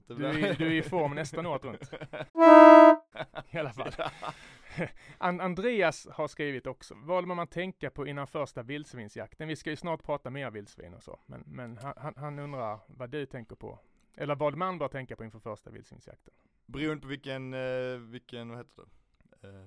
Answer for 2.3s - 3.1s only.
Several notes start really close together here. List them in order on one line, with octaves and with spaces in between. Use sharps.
E4 E5 D#4